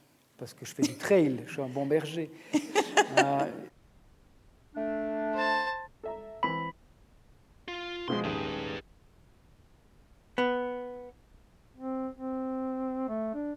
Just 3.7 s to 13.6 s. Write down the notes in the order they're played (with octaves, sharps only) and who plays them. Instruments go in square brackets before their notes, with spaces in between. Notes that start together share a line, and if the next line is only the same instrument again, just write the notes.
[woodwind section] A3 D4
[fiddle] C5 A5
[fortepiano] A4 E5 A#5
[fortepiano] E3 C4 [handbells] B5
[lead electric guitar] F4
[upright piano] B2 F3 G#3 [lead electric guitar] C6
[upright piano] D#1 G#2 G#4 [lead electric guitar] G4 B4
[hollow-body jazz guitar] B3
[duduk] C4
C4
A3
D4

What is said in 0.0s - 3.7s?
parce que je fais du trail, je suis un bon berger. Euh,